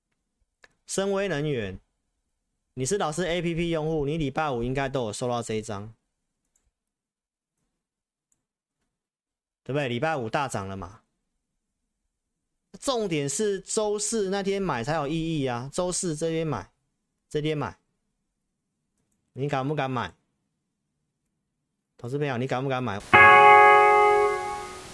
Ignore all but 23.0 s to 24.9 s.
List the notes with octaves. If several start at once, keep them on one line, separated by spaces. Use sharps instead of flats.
F#4 G#4 C#5